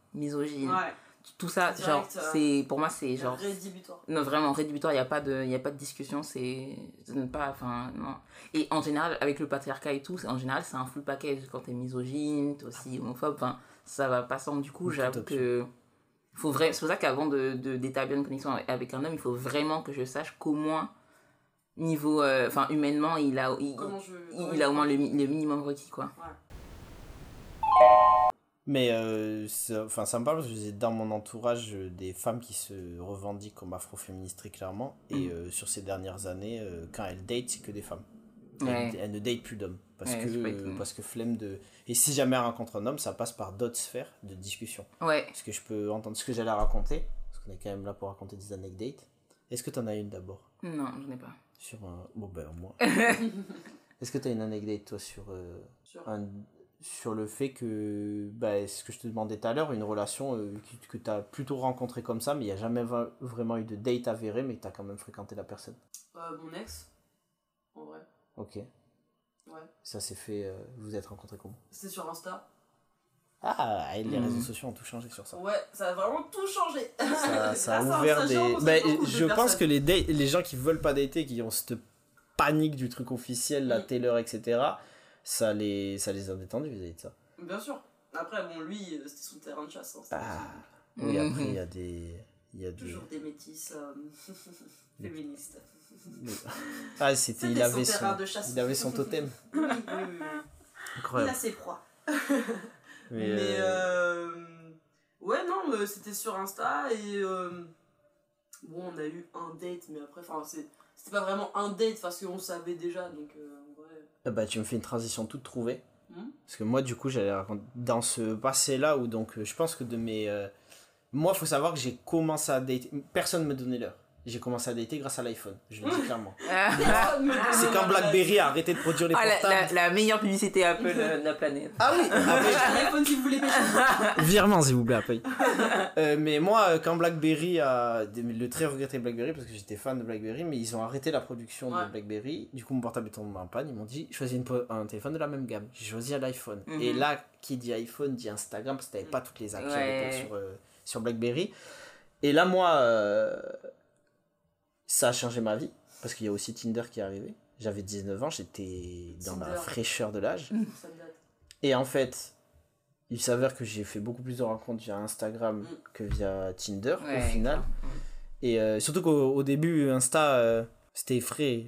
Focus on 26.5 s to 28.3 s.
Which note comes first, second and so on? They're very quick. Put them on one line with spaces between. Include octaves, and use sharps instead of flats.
A5 G#5 C6 F#5 D#5